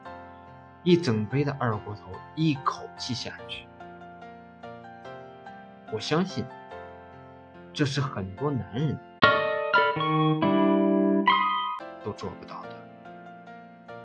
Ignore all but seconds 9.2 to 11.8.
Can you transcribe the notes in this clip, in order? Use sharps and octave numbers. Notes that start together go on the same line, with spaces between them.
A4 D5 D#5 C#6 F6
A4 D5 B5 F6
D#3 C#6
G3 D4 E4
B5 C6 D#6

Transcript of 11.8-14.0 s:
都做不到的。